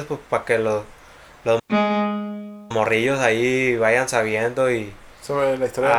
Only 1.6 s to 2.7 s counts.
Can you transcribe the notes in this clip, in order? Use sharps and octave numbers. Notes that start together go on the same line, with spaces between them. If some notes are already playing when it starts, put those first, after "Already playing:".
G#3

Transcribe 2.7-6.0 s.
morrillos ahí vayan sabiendo y Sobre la historia del